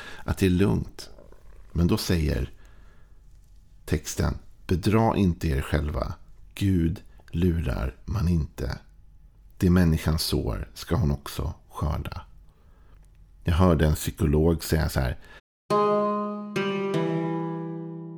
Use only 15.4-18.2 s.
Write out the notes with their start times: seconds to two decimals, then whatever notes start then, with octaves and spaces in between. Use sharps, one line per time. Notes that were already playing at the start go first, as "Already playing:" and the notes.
15.70 G#3
16.56 G3
16.94 E3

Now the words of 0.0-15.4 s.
Att det är lugnt. Men då säger texten. Bedra inte er själva. Gud lurar man inte. Det människan sår ska hon också skörda. Jag hörde en psykolog säga så här.